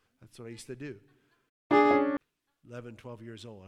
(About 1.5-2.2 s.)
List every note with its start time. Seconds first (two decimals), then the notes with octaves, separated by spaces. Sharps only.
1.71 D4 G#4
1.91 C#4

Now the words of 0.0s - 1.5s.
That's what I used to do.